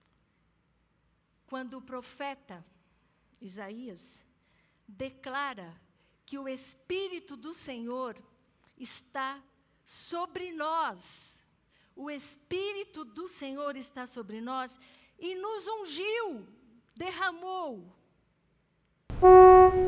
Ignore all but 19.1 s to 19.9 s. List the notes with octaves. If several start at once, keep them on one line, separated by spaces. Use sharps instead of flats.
F#4